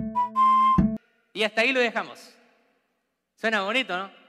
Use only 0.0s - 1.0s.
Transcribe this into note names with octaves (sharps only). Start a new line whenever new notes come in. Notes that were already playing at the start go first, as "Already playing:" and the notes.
Already playing: A3
B5
C6
A3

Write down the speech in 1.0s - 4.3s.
Y hasta ahí lo dejamos. Suena bonito, ¿no?